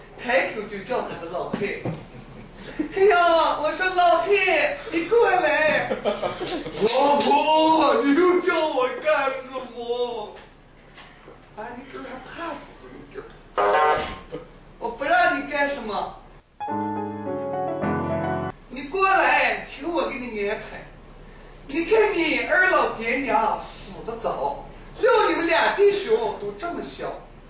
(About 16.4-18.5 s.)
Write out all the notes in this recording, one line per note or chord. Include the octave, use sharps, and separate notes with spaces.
G#5
G#2 G#3 D4 A4 A5
G#4 G#5
D3 F#3 C#4
F#4 F#5
E4 E5
F#2 C#3 E3 G#3 B3 D4 D5
E4 E5
F#4 F#5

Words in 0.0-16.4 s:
开口就叫他的老佩。哎呀，我说老黑，你过来。老婆，你又叫我干什么？啊，你这还怕死你这！我不让你干什么，